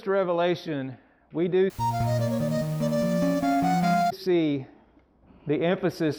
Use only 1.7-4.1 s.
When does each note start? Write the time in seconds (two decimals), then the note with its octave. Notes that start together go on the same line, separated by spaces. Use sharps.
1.78 A#2 A#5
1.92 F5
2.00 A#2
2.06 D#5
2.19 A#3 D5
2.30 C#5
2.40 D#3 D5
2.50 D#5
2.61 D#3
2.80 A#3 D5
2.91 D5
3.02 F3
3.22 C#4
3.42 C#4 F5
3.62 F3 F#5
3.82 G#3 F5